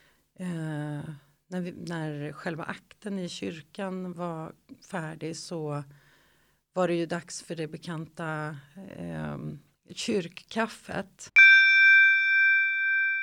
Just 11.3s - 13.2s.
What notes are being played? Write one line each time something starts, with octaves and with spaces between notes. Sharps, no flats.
G6 D7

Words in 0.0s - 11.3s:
eh, när, vi, när själva akten i kyrkan var färdig så var det ju dags för det bekanta eh, kyrkkaffet.